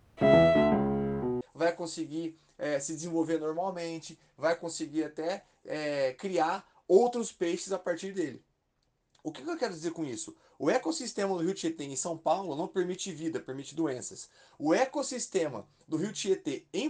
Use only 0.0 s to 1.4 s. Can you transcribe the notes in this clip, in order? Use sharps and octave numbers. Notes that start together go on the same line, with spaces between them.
C#2 C#3 E5
E2 E3
D2 D3
C#2 C#3
B2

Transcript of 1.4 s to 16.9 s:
vai conseguir é, se desenvolver normalmente, vai conseguir até é, criar outros peixes a partir dele. O que eu quero dizer com isso? O ecossistema do Rio Tietê em São Paulo não permite vida, permite doenças. O ecossistema do Rio Tietê em